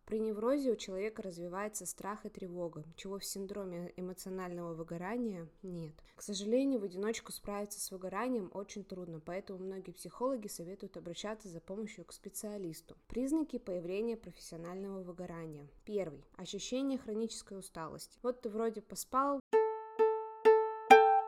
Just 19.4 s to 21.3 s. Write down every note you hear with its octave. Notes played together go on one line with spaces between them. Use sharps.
A4
A4
A4
A4 G5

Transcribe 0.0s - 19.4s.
При неврозе у человека развивается страх и тревога, чего в синдроме эмоционального выгорания нет. К сожалению, в одиночку справиться с выгоранием очень трудно, поэтому многие психологи советуют обращаться за помощью к специалисту. Признаки появления профессионального выгорания. Первый. Ощущение хронической усталости. Вот ты вроде поспал